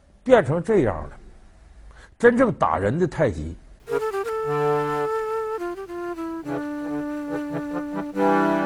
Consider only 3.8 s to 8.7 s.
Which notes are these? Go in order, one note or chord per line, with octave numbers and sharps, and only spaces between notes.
C#3 A#4
A4
G4
A#4
A4
D3
F4
G4
F4
E4
C#3 E3 D4
E3
D3
C#3 E3
C#3 E3
D3 F3
E3 G3
E3 G3 D4